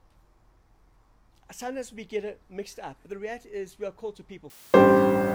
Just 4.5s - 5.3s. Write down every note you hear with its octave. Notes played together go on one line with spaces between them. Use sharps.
A1 G2 G3 G4 C5